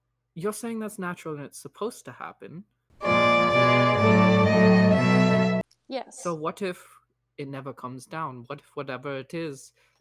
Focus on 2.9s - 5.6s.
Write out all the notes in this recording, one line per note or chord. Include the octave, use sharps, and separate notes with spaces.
A#2 F3 G#3 D5
B2 G#3 D5
A2 F#3 A3 D5
A2 F#3 A3 D#5
B2 F#3 A3 E5